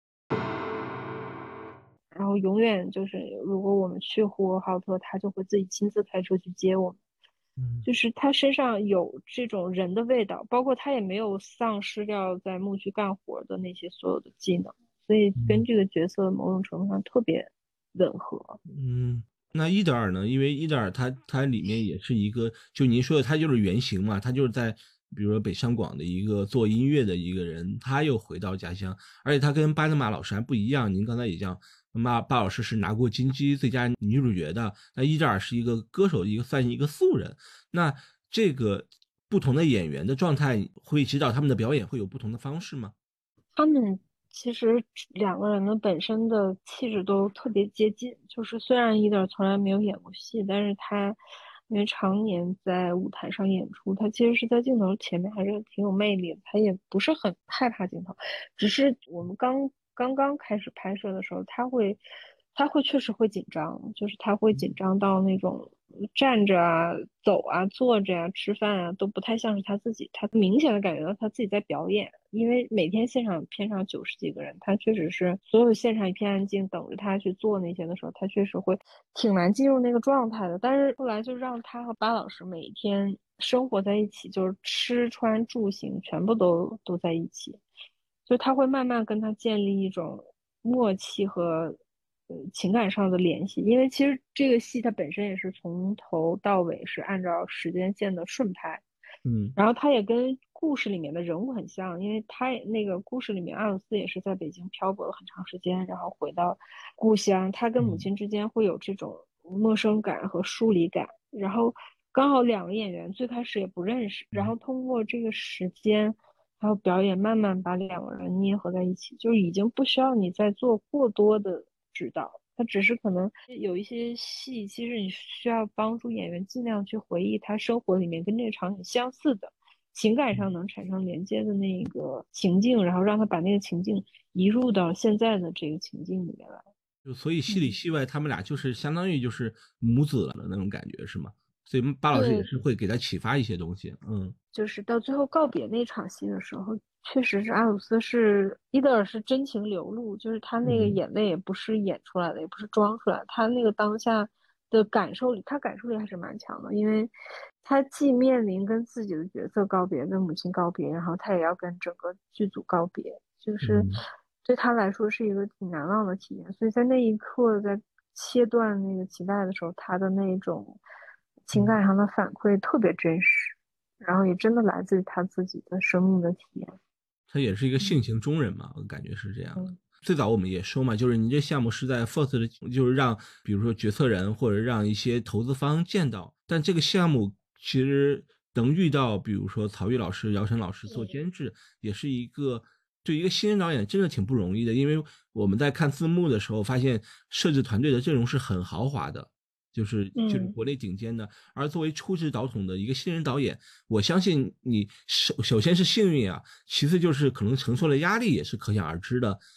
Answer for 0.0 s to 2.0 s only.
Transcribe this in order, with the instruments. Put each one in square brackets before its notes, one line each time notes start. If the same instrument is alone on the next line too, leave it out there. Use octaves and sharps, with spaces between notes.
[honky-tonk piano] B1 F#2 A2 C3 A3